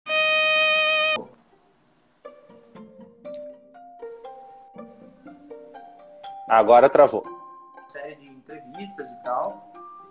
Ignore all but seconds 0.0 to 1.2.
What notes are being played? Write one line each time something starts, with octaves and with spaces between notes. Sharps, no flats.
D#5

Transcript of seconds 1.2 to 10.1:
Agora travou. série de entrevistas e tal.